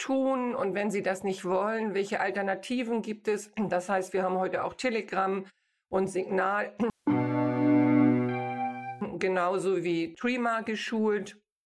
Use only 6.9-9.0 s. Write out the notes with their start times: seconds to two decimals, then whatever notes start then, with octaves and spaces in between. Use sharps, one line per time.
7.07 B2 D4
8.29 G5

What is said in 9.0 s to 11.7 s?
genauso wie Trima geschult.